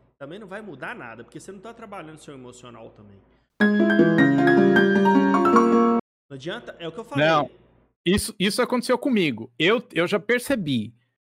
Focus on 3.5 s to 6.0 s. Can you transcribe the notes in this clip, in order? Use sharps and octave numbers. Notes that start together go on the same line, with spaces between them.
G#3 G#6
E4
G6
E3
C#3 A#6
F4
G#6
G3
G3 G6
G3
A#5
C#4
F4 C#6
E6
A#3 C#6
A#3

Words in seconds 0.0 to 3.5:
também não vai mudar nada, porque você não tá trabalhando seu emocional também.